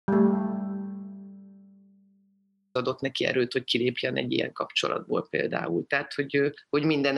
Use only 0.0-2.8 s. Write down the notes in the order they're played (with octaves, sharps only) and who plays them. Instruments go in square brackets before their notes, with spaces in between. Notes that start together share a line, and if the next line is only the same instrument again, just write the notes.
[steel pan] G3 A3